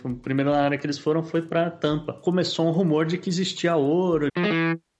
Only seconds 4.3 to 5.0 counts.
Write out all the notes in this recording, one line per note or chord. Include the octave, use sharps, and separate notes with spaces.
F3
G#3
E3